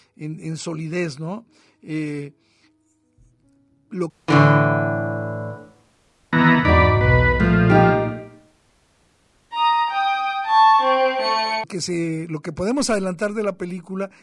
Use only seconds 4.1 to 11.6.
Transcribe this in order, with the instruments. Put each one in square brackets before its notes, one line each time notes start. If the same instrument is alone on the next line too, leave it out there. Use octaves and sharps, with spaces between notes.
[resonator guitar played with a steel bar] A2 D3 E3
[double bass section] D#3 [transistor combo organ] E3 B3 A#5
[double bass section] E2 G#2 [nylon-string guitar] D#4 F#4 [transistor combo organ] D5 B5
[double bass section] B1 E2 [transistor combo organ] B4
[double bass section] A#2 [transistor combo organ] F3 [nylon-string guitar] A3
[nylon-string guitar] D#4 G4
[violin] A#5 D#6
G5 D#6
A5 C#6
C4
A3 C#7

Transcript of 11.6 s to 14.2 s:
que se lo que podemos adelantar de la película